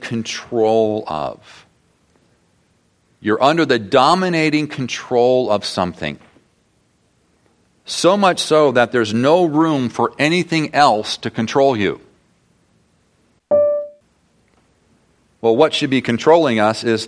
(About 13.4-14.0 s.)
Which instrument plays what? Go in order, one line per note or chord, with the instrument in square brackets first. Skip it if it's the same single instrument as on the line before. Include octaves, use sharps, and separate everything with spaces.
[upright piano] D5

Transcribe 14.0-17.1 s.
Well, what should be controlling us is